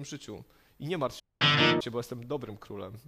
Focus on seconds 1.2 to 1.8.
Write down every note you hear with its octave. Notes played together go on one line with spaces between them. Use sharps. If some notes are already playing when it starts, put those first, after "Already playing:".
G1 D3
D3 F3 A#3 D#4